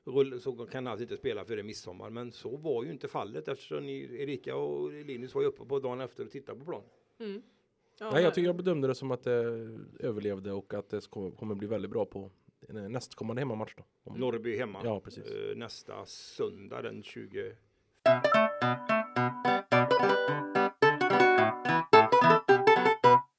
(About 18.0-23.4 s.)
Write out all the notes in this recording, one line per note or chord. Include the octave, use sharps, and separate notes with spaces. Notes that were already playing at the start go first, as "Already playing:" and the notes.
B2 E5
D5
A3
B2
A3
B2
G3 B3
B2 D5
B4
G3 B3
B4
D3
G3 B3
D3 A4
F#4
G3 B3
F#4
A2
E3 B3
A2 A4
B4
E3 B3
A4
B2 G4
A4
F#3 B3
A4
B2 B4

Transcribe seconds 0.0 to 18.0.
så kan allt inte spela före midsommar. Men så var ju inte fallet eftersom ni, Erika och Linus var ju uppe på dagen efter och tittade på planen. Ja, Nej, jag tycker jag bedömde det som att det överlevde och att det kommer bli väldigt bra på nästkommande hemmamatch då. Om- Norrby hemma. Ja, precis. eh, nästa söndag den 24